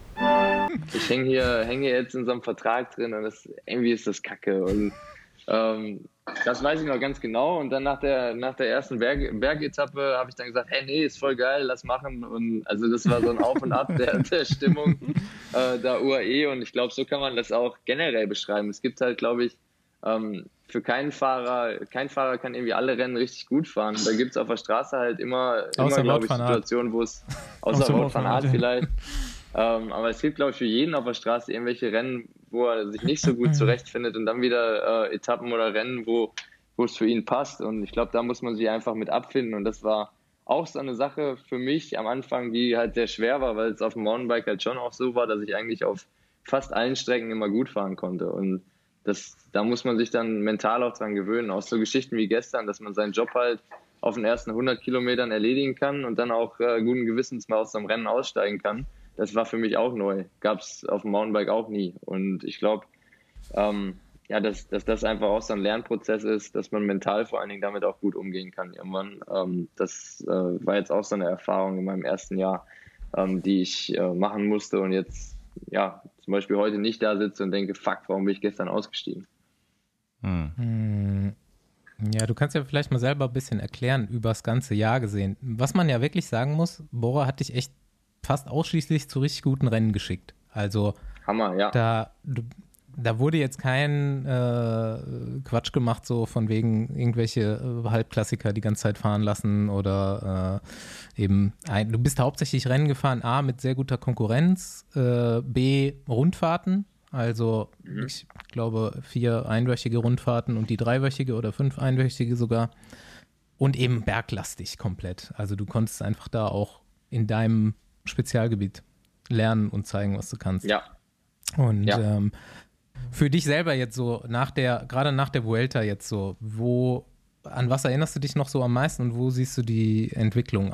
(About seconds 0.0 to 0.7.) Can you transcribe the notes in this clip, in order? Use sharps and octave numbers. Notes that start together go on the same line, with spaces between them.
G3 B3 D4 A5